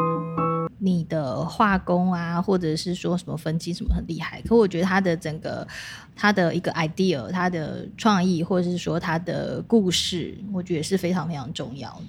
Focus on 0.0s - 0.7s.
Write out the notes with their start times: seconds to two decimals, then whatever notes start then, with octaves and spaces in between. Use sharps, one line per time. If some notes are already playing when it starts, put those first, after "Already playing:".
Already playing: E3 C6 D#6
0.16 E3
0.37 E3 C#6 E6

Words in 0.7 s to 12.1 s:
你的画工啊，或者是说什么分镜什么很厉害，可我觉得它的整个 它的一个 idea，它的创意，或者是说它的故事，我觉得是非常非常重要的。